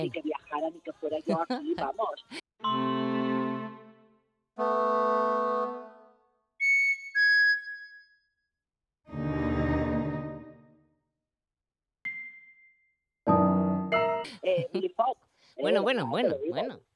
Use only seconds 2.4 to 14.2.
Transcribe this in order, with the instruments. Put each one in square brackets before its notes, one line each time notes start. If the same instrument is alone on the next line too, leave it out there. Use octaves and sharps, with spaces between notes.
[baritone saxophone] C3 [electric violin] A3 [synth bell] C6 F#7
[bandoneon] A3 B3
[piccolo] C#7
G#6
[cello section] D#2 B2 D3 D#4
[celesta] C7
[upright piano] F#2 D#3 E3 [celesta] D5 A5 D#6
[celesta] A#4 E5 F#7 [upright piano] A#5 E6 C7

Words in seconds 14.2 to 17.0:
Eh, eh, Bueno, bueno, bueno, bueno,